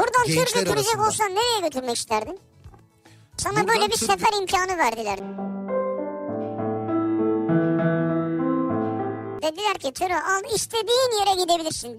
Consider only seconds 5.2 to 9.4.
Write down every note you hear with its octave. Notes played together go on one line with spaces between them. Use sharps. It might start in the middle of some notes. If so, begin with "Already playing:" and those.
Already playing: G3
G3
C5
D4
A2
A2
E4
A3
E3
E3
E4
C4
A2
G4